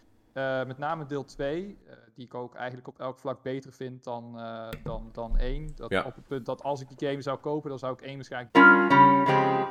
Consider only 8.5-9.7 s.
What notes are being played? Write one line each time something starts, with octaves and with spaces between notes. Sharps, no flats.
G3 C#4 F4 A#4
C#3 G3 C#4
C#3 F3 G#3 C4 G4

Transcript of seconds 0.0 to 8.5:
Eh, met name deel 2, eh, die ik ook eigenlijk op elk vlak beter vind dan, eh, dan, dan 1. Dat, Ja. Op het punt dat als ik die game zou kopen, dan zou ik 1 waarschijnlijk